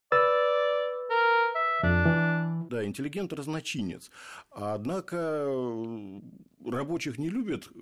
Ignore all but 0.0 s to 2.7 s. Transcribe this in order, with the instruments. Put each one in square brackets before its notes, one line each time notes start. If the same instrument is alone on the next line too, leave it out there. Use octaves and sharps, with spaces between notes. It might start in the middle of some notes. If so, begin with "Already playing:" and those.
[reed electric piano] B4 E6 A6 [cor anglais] D5
[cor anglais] A#4
E5
[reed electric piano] F2 [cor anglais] D4
[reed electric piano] E3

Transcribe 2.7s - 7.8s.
да, интеллигент-разночинец. Однако э, рабочих не любят.